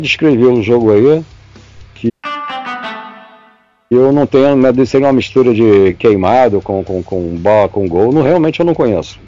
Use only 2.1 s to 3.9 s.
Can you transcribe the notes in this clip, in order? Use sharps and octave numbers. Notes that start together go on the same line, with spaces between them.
D4
C4
B3
A3